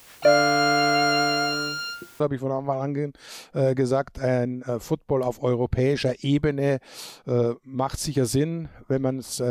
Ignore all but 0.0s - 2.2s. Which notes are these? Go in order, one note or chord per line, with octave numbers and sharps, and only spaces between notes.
D3 D5 F5 F6